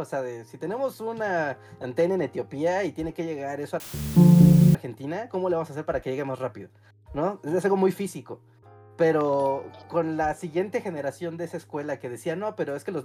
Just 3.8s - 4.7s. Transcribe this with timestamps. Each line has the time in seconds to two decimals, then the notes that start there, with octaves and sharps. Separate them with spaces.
3.94 D2
4.16 D3 F3
4.40 D2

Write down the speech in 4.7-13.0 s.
Argentina, ¿cómo le vamos a hacer para que llegue más rápido? ¿No? Es algo muy físico. Pero con la siguiente generación de esa escuela que decía, no, pero es que los